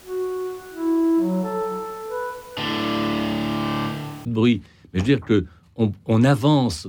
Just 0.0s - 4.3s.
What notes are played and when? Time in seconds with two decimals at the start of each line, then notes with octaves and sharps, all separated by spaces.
0.04 F#4
0.72 E4
1.20 F#3
1.44 A4
2.09 B4
2.58 A2 D3